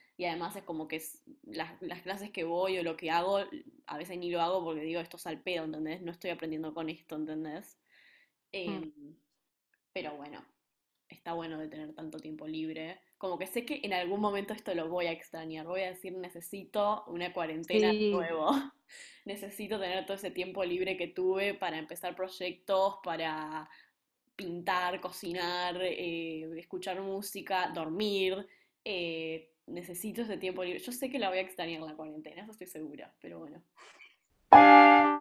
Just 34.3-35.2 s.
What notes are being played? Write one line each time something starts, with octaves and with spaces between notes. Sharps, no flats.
D4 G4 F5 G#5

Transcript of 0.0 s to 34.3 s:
Y además es como que es- las, las clases que voy o lo que hago, a veces ni lo hago porque digo, esto es al pedo, ¿entendés? No estoy aprendiendo con esto, ¿entendés? Mm, Em, pero bueno, está bueno de tener tanto tiempo libre. Como que sé que en algún momento esto lo voy a extrañar. Voy a decir, necesito una cuarentena Sí, nuevo. Necesito tener todo ese tiempo libre que tuve para empezar proyectos, para pintar, cocinar, eh, escuchar música, dormir. Eh, necesito ese tiempo libre. Yo sé que la voy a extrañar la cuarentena, eso estoy segura, pero bueno.